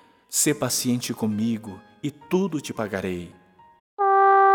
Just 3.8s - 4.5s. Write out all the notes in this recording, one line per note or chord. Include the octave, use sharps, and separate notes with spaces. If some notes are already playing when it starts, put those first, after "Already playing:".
G4